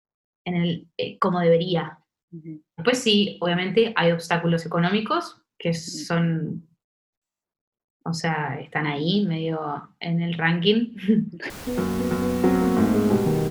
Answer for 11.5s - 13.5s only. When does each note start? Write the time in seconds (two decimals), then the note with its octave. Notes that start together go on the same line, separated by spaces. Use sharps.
11.66 B3
11.77 F#2 A#3
11.99 B3
12.11 F#2
12.22 B3
12.44 F#3 C4
12.60 A#3
12.76 G#2 A3
12.94 G#3
13.10 B2 G3
13.26 D#3